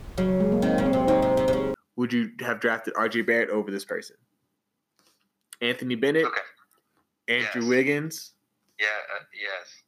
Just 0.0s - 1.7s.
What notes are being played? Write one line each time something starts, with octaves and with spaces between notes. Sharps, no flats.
C#3 F#3
F#3
G#3
A#3
D#3 C4
C#3
C4
C3
C#3 D#4
C3
C3
C3
C#3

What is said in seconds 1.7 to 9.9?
would you have drafted R.J. Barrett over this person? Anthony Bennett, okay. Andrew yes. Wiggins, yeah, uh, yes.